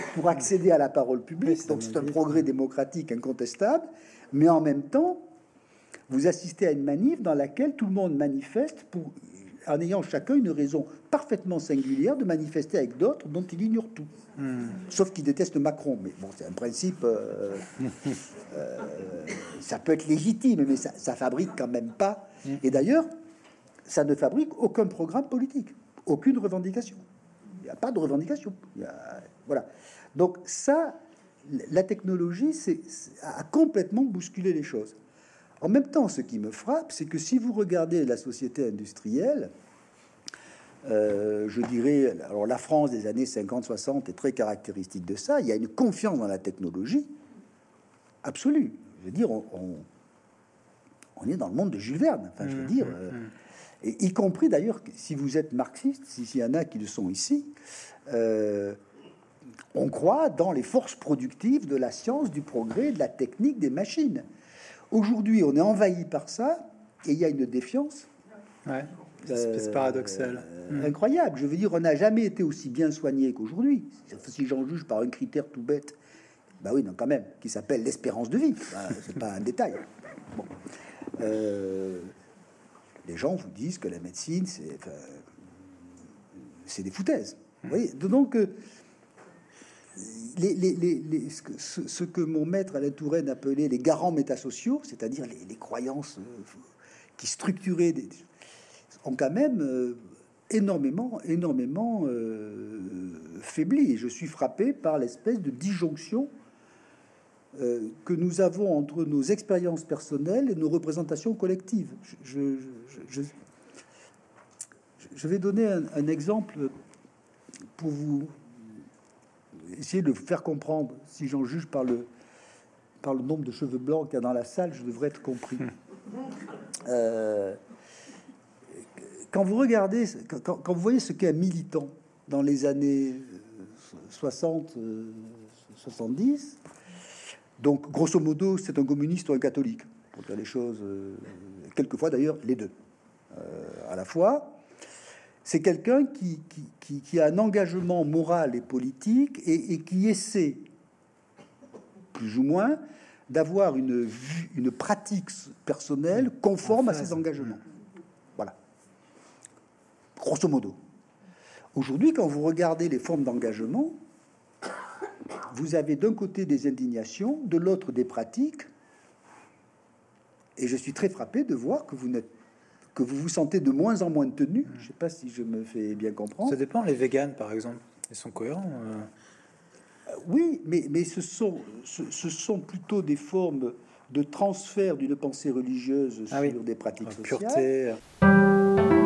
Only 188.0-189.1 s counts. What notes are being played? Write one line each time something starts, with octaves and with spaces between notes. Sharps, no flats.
G3
A3
E4